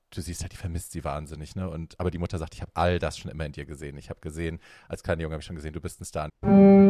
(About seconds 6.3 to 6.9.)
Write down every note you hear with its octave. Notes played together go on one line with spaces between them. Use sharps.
G3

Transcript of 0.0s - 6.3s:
du siehst halt, die vermisst sie wahnsinnig, ne? Und aber die Mutter sagt, ich habe all das schon immer in dir gesehen. Ich habe gesehen, als kleiner Junge habe ich schon gesehen, du bist ein Star und